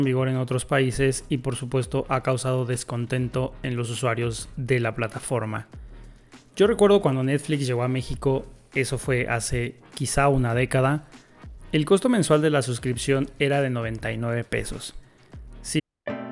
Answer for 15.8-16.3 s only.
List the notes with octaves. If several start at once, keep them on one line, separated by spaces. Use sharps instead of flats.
B2 A3 C4 D5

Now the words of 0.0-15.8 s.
en vigor en otros países y por supuesto ha causado descontento en los usuarios de la plataforma. Yo recuerdo cuando Netflix llegó a México, eso fue hace quizá una década, el costo mensual de la suscripción era de 99 pesos. Si